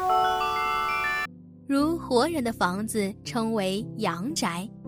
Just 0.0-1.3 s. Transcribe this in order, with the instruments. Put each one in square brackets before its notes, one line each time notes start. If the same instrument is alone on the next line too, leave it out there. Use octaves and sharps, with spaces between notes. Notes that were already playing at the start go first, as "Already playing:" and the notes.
Already playing: [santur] F#4
[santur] A3 [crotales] E6
[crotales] F#6
D6
C7
D6
D7
A6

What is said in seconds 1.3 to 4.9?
如活人的房子称为阳宅，